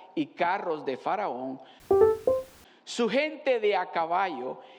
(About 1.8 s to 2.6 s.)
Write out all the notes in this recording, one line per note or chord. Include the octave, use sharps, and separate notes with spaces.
G4
A4
C5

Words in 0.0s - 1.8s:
y carros de Faraón,